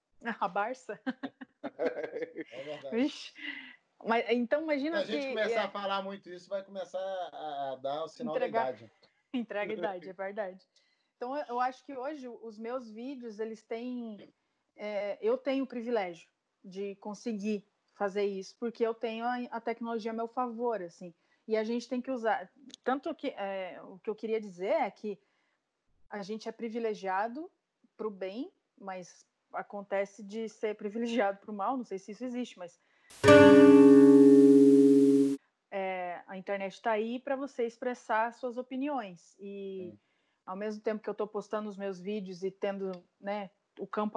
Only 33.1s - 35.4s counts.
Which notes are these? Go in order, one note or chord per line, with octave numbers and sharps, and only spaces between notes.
C#3 D4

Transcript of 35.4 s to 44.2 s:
é, a internet está aí para você expressar suas opiniões. E ao mesmo tempo que eu estou postando os meus vídeos e tendo, né, o campo